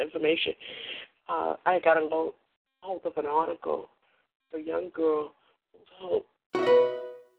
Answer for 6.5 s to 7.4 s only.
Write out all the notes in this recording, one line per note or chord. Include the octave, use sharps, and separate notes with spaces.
F#4 B4 D#5 E5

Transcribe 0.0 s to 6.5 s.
information. Uh, I got a hold of an article of a young girl whose